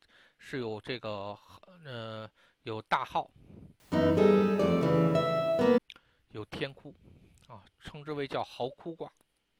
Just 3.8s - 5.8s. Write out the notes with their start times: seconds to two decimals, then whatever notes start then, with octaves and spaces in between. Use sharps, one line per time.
3.92 F#2 E3 B3 D#4
4.17 G3 G#4 A4
4.59 F2 A3 D5
4.81 C#3 E3
5.15 E5
5.59 A#3 B3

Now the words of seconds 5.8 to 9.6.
有天哭啊，称之为叫嚎哭卦，